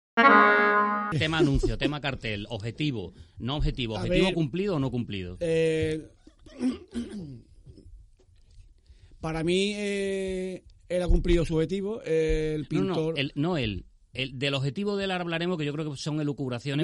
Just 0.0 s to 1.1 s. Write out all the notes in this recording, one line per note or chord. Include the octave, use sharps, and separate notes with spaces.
A#3
C#4
G#3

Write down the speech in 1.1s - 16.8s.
El tema anuncio, tema cartel, objetivo, no objetivo, objetivo ver. cumplido o no cumplido. Eh, para mí eh, él ha cumplido su objetivo. el No, pintor. no, el, no él. El, del objetivo de él hablaremos, que yo creo que son elucubraciones.